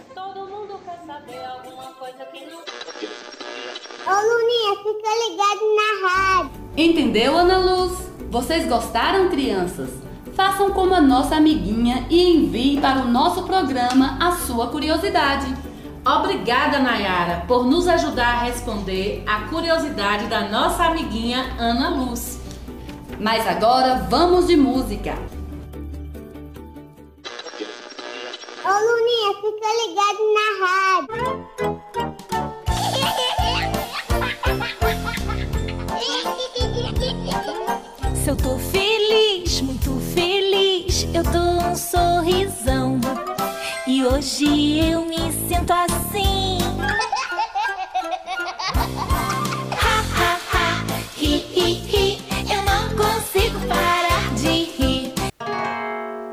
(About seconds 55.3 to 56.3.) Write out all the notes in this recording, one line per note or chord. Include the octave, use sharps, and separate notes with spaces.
A#3
G#4
F#4
E4
C5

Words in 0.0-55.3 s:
Todo mundo quer saber alguma coisa que não. Ô Luninha, fica ligado na rádio. Entendeu, Ana Luz? Vocês gostaram, crianças? Façam como a nossa amiguinha e enviem para o nosso programa a sua curiosidade. Obrigada, Nayara, por nos ajudar a responder a curiosidade da nossa amiguinha Ana Luz. Mas agora vamos de música. Ô Luninha, fica ligado na rádio. Se eu tô feliz, muito feliz, eu dou um sorrisão. E hoje eu me sinto assim. Ha, ha, ha. Eu não consigo parar de rir.